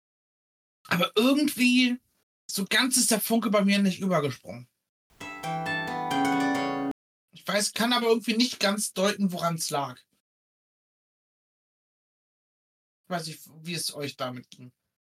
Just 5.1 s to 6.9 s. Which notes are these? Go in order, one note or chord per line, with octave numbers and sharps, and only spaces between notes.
G2 E5
E3 G5
G2 A5
B3
C#3 G5
F#5
G3
D5
C#3 C#5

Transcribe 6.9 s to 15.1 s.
Ich weiß, kann aber irgendwie nicht ganz deuten, woran es lag. Ich weiß nicht, wie es euch damit ging.